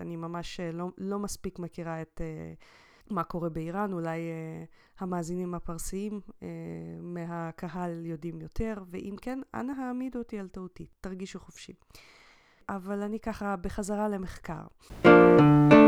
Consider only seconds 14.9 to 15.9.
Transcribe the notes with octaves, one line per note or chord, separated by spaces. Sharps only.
F3 A#3 D4
D3
A3 D4